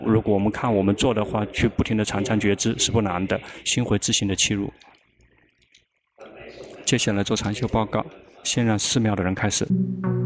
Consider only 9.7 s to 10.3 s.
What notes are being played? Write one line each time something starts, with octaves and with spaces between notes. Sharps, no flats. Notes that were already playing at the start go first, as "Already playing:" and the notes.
Already playing: B2 F#3 G3
B2 F#3